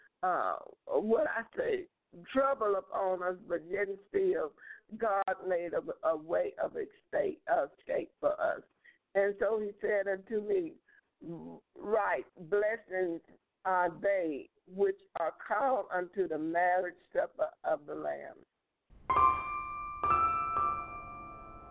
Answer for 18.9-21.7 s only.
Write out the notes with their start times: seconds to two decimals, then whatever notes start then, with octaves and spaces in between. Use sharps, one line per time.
19.10 C6
19.16 D6
20.04 D6
20.10 E6
20.57 D6